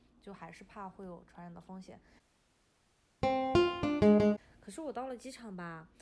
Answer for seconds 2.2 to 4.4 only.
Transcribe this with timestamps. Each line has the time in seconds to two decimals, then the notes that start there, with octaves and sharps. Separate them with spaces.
3.23 C4
3.55 F4
3.83 D4
4.02 G#3
4.20 G#3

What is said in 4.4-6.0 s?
可是我到了机场吧，